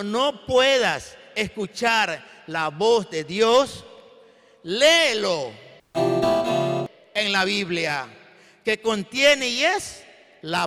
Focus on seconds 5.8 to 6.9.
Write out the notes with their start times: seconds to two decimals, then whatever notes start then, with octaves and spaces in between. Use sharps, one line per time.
5.95 C3 E3 F3 D4 G4
6.22 G#3 A3 B3 C#4 E4 G4
6.45 C#3 F3 G3 A3 B3 F4